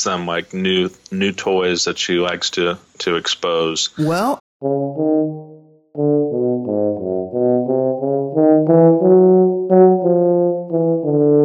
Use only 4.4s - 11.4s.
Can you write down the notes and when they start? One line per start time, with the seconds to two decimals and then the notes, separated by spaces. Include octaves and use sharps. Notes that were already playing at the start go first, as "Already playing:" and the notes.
4.63 C#3
4.97 D#3
5.97 D3
6.31 B2
6.66 G#2
6.99 F#2
7.33 B2
7.67 C3
8.01 C#3
8.35 D#3
8.68 E3
9.02 F#3
9.70 F#3
10.04 F3
10.71 E3
11.05 D3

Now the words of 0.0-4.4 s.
them like new new toys that she likes to to expose. Well,